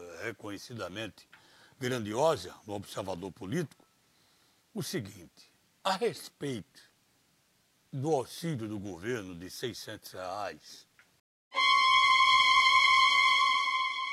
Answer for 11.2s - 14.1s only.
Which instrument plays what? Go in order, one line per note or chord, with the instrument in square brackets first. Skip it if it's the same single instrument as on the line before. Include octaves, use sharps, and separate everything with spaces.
[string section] C6 C#6